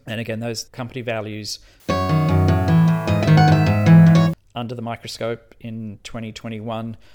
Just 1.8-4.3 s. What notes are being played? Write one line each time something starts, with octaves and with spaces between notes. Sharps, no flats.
F#2 C#5
D#3
F#2
A2
E3
A2
G#2 D#5
D#3 E5
F#5
G#2 E5
G#2
E3
G#2
C#5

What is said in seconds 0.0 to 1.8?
And again, those company values